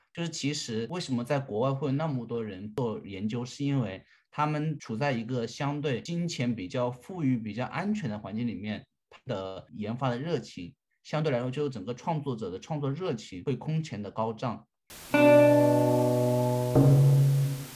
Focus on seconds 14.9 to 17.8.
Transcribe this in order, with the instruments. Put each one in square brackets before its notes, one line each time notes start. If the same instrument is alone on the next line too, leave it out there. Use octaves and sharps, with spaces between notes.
[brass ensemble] B2 [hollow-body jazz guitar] D4
[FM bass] C#3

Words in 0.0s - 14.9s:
就是其实为什么在国外会有那么多人做研究，是因为他们处在一个相对金钱比较富裕、比较安全的环境里面，他的研发的热情相对来说，就是整个创作者的创作热情会空前的高涨。